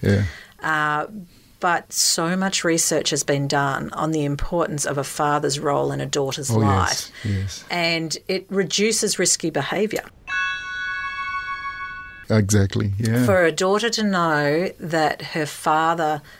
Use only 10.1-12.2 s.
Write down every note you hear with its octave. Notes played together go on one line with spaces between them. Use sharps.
C#6 F#6 G#6 E7